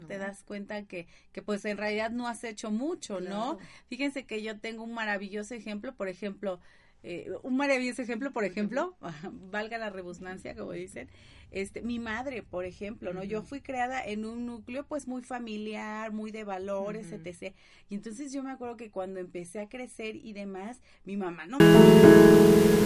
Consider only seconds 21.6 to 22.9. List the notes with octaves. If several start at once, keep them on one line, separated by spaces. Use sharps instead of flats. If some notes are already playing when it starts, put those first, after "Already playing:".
Already playing: E3 G#3
F#3 A3
E3 G#3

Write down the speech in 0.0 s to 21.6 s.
Te das cuenta que, que pues en realidad no has hecho mucho, ¿no? Fíjense que yo tengo un maravilloso ejemplo, por ejemplo, eh, un maravilloso ejemplo, por ejemplo, valga la rebusnancia, como dicen, este, mi madre, por ejemplo, ¿no? Yo fui creada en un núcleo, pues, muy familiar, muy de valores, etc. Y entonces yo me acuerdo que cuando empecé a crecer y demás, mi mamá no